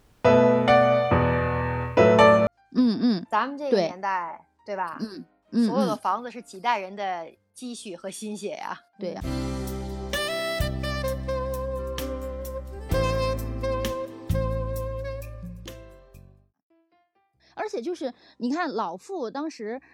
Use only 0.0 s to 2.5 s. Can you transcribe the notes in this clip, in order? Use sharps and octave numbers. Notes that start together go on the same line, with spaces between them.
B2 A3 B4 E5
D5 F#5
E2 B2 B3
A2 F#3 A3 B4 E5
A4 D5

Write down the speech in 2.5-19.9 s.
嗯嗯，咱们这个年代。对吧？嗯嗯，所有的房子是几代人的积蓄和心血呀。对呀。而而且就是你看老傅当时